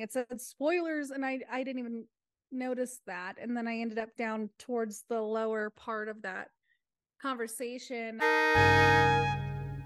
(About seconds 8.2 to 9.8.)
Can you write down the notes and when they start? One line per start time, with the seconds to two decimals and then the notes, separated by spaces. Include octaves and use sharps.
8.21 D#4 A#4 A5 C7
8.54 A1 G2 C#3 G#5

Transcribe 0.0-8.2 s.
It said spoilers and I I didn't even notice that and then I ended up down towards the lower part of that conversation.